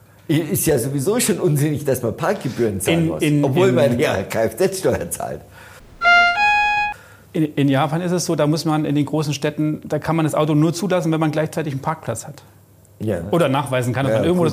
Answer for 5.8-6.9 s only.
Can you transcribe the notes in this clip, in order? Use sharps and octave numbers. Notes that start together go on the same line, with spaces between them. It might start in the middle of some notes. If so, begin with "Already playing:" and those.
F5
G#5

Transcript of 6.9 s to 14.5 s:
In, in Japan ist es so, da muss man in den großen Städten, da kann man das Auto nur zulassen, wenn man gleichzeitig einen Parkplatz hat. Ja. Oder nachweisen kann, dass Ja, man irgendwo gut.